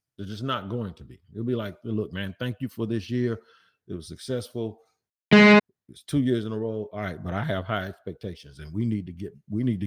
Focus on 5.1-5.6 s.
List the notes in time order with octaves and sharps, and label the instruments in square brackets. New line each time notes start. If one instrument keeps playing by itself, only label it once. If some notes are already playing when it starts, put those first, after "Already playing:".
[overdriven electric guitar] G#3